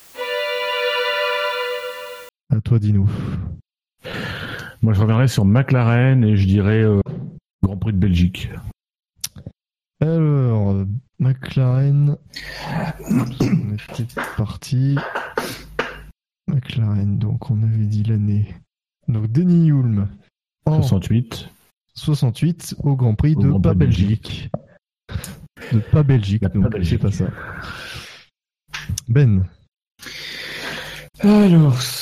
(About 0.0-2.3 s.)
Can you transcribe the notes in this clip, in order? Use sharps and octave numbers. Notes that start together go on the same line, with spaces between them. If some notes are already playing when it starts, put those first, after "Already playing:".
B4 D5 F6